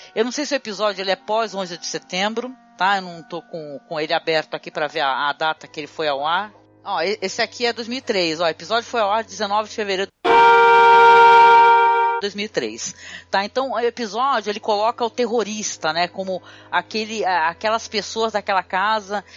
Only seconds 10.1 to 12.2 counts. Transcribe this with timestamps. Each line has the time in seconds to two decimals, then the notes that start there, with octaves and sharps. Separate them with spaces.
10.25 G4 A#4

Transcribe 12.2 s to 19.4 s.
2003, tá? Então, o episódio, ele coloca o terrorista, né, como aquele, aquelas pessoas daquela casa,